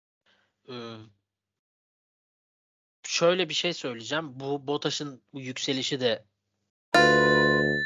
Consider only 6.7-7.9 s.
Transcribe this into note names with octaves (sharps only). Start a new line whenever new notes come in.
D2 F4 B4 A6